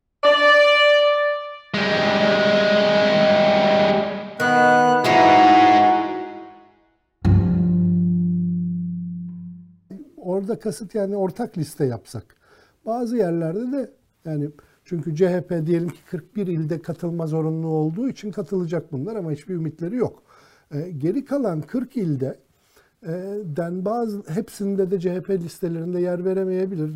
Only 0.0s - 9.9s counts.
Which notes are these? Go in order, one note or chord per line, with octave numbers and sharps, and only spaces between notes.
D5
G3 G#3
D#3 B3 F#6
E3 G#3 D#4 E4 F#4
G2 F3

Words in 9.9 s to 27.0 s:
Orada kasıt yani ortak liste yapsak. Bazı yerlerde de yani çünkü CHP diyelim ki 41 ilde katılma zorunlu olduğu için katılacak bunlar ama hiçbir ümitleri yok. Ee, geri kalan 40 ilde e, den bazı hepsinde de CHP listelerinde yer veremeyebilir.